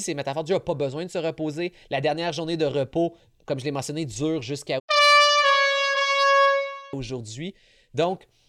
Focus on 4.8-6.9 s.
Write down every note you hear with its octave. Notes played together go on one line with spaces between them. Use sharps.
D5
C#5
C#5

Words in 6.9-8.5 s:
aujourd'hui. Donc,